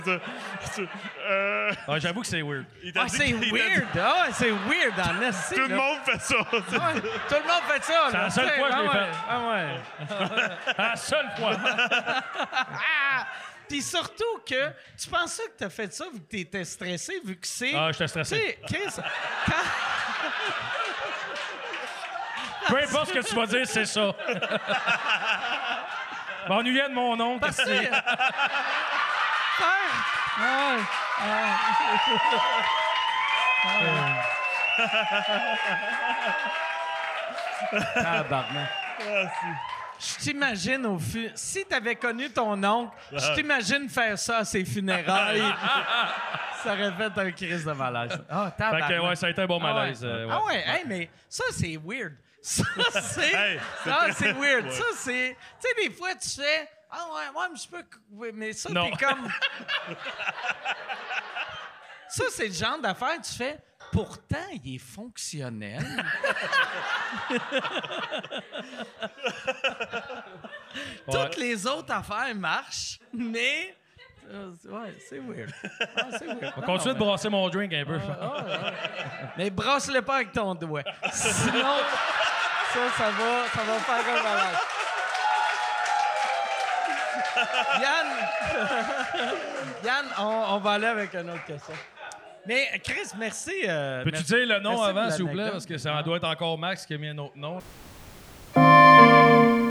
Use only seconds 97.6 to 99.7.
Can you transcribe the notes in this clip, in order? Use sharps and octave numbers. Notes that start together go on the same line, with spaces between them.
D#3 C4 D5 F5 C6
A#3